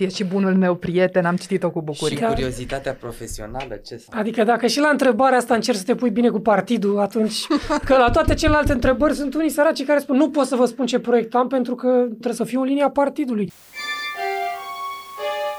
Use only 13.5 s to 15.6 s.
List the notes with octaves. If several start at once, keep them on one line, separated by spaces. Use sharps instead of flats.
D6 A6 C7 D7
G4 F5
C#6
G#4 D5